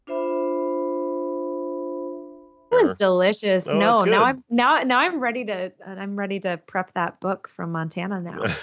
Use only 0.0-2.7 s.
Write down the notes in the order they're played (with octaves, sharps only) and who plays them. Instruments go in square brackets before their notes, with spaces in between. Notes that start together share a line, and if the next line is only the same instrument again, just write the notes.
[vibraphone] D4 F4 C5 E5 B5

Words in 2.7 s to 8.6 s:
was delicious. Oh, no, now I'm now now I'm ready to I'm ready to prep that book from Montana now.